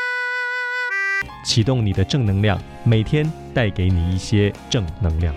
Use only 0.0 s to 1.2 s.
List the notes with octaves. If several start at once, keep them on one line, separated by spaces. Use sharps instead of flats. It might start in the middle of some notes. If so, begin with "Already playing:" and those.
Already playing: B4
G4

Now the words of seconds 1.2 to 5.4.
启动你的正能量，每天带给你一些正能量。